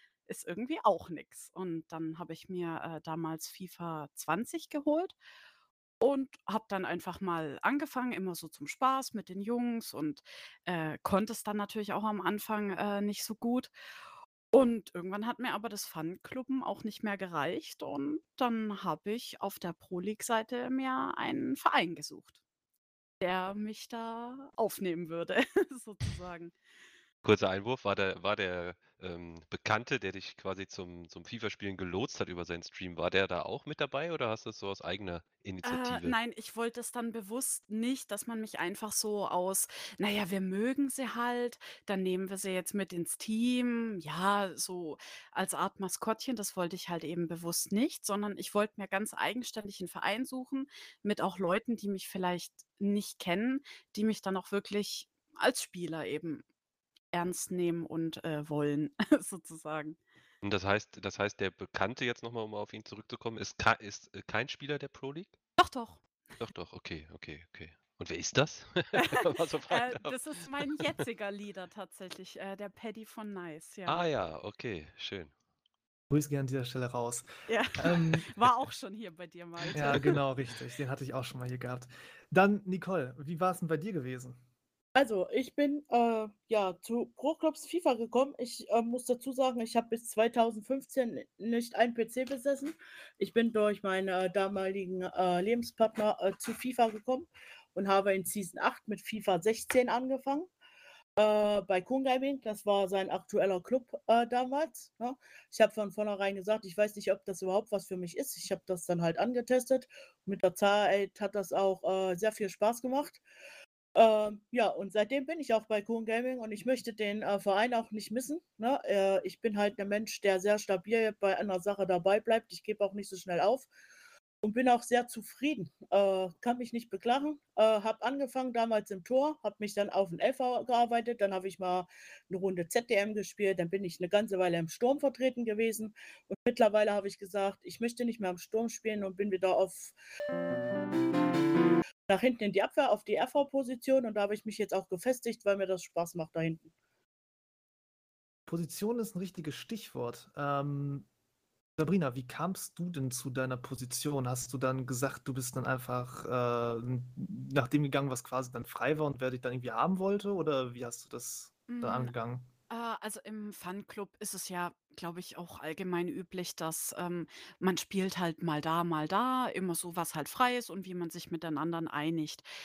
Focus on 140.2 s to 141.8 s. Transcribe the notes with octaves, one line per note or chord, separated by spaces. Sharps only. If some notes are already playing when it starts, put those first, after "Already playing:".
Already playing: D5
F3 C4
B2
G3 D4
C3 E4
F3 C4 D4 F4
D3 E4
F3 B3 F4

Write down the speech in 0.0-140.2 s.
ist irgendwie auch nix.“ Und dann habe ich mir, äh, damals FIFA 20 geholt und habe dann einfach mal angefangen, immer so zum Spaß mit den Jungs und, äh, konnte es dann natürlich auch am Anfang, äh, nicht so gut. Und irgendwann hat mir aber das Pfannenklubben auch nicht mehr gereicht und dann habe ich auf der Pro League-Seite mir einen Verein gesucht, der mich da aufnehmen würde, sozusagen. Kurzer Einwurf, war der, war der ähm, Bekannte, der dich quasi zum, zum FIFA-Spielen gelotst hat über seinen Stream, war der da auch mit dabei oder hast du es so aus eigener Äh, Initiative? nein, ich wollte es dann bewusst nicht, dass man mich einfach so aus, naja, wir mögen sie halt, dann nehmen wir sie jetzt mit ins Team, ja, so als Art Maskottchen, das wollte ich halt eben bewusst nicht, sondern ich wollte mir ganz eigenständig einen Verein suchen mit auch Leuten, die mich vielleicht nicht kennen, die mich dann auch wirklich als Spieler eben ernst nehmen und, äh, wollen, sozusagen. Und das heißt das heißt, der Bekannte jetzt nochmal, um auf ihn zurückzukommen, ist ist, äh, kein Spieler der Pro League? Doch, doch. Doch, doch, okay, okay, okay. Und wer ist das? so Äh, das ist mein jetziger Leader tatsächlich, äh, der Paddy von Nice, ja. Ah ja, okay, schön. Grüße gerne an dieser Stelle raus. Ja, Ähm, war auch schon hier bei dir, Malte. ja, genau, richtig. Den hatte ich auch schon mal hier gehabt. Dann, Nicole, wie war es denn bei dir gewesen? Also, ich bin, äh, ja, zu Pro-Clubs FIFA gekommen. Ich, äh, muss dazu sagen, ich habe bis 2015 nicht einen PC besessen. Ich bin durch meine damaligen, äh, Lebenspartner, äh, zu FIFA gekommen und habe in Season 8 mit FIFA 16 angefangen, äh, bei Coon Gaming. Das war sein aktueller Club, äh, damals, ne? Ich habe von vornherein gesagt, ich weiß nicht, ob das überhaupt was für mich ist. Ich habe das dann halt angetestet. Mit der Zeit hat das auch, äh, sehr viel Spaß gemacht. Ähm, ja, und seitdem bin ich auch bei Coon Gaming und ich möchte den, äh, Verein auch nicht missen, ne? Äh, ich bin halt 'ne Mensch, der sehr stabil bei einer Sache dabei bleibt. Ich gebe auch nicht so schnell auf und bin auch sehr zufrieden. Äh, kann mich nicht beklagen. Äh, habe angefangen damals im Tor, habe mich dann auf 'n LV gearbeitet, dann habe ich mal 'ne Runde ZDM gespielt, dann bin ich 'ne ganze Weile im Sturm vertreten gewesen und mittlerweile habe ich gesagt, ich möchte nicht mehr im Sturm spielen und bin wieder auf